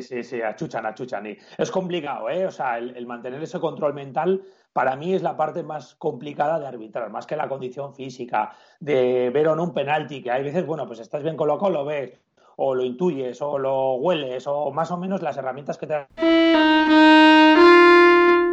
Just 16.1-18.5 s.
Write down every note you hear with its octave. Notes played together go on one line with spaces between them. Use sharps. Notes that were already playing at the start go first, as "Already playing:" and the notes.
E4
D#4
D#4
F4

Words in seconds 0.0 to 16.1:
Sí, sí, sí, achuchan, achuchan. Y es complicado, ¿eh? O sea, el, mantener ese control mental para mí es la parte más complicada de arbitrar, más que la condición física, de ver o no un penalti, que hay veces, bueno, pues estás bien colocado, lo ves, o lo intuyes o lo hueles o más o menos las herramientas que te da